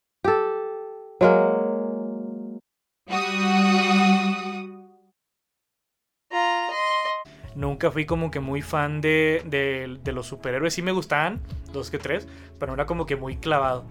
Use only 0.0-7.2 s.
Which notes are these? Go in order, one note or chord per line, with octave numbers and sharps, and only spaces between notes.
G4 A4
F#3 G#3 A#3
G3 F#4 D#6
F4 A#5
D#5 C6